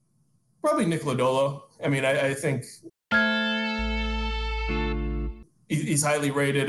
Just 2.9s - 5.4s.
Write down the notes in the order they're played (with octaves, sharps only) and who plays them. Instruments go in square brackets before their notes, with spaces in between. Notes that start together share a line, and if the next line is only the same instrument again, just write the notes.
[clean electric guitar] A3 C5 E5 [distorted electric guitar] A4 [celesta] F6 G#6
[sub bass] A1
[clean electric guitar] D3 A3 F4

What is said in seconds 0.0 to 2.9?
probably Nick Lodolo. I mean, I, I think